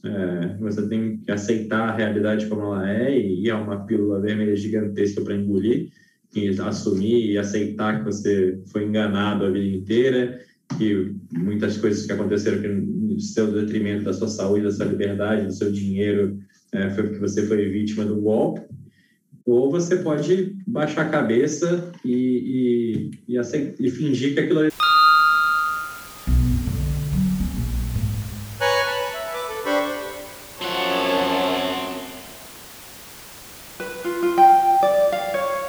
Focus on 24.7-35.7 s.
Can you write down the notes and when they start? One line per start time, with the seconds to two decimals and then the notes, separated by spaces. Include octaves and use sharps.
24.80 D#6 F6
26.27 B1
26.52 F2
26.67 D3
27.13 F#3
27.40 C#4
27.56 A#1
27.95 G#2
28.61 B4 C#5 G#5 A#5 C#6 F#6
28.87 A5 B5
29.14 E5
29.34 B4 D6
29.49 A4
29.65 D4 G4 C5 B5 C#6
30.61 F#2 F3 C4 C#5 F#5 A5
33.80 B4
34.05 F4
34.22 F4
34.38 G5
34.83 D5
35.12 F5
35.34 C#5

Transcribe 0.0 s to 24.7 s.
É, você tem que aceitar a realidade como ela é e é uma pílula vermelha gigantesca para engolir, assumir e aceitar que você foi enganado a vida inteira que muitas coisas que aconteceram que no seu detrimento da sua saúde, da sua liberdade, do seu dinheiro, é, foi porque você foi vítima do golpe, ou você pode baixar a cabeça e, e, e, aceitar, e fingir que aquilo ali